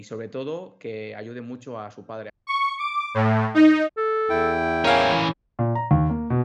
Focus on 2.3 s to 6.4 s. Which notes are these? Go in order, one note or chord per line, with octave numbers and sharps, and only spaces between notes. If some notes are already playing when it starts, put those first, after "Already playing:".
C#6
D6
A2
D#4
A4
E2 E4 G5
E3 C#4 A#4 C#5 F5
A#2
A#5
D#2
A#3
B2